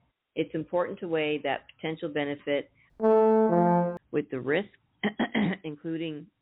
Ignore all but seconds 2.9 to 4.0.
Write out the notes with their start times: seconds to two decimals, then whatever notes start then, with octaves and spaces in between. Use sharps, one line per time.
3.02 A3
3.49 F3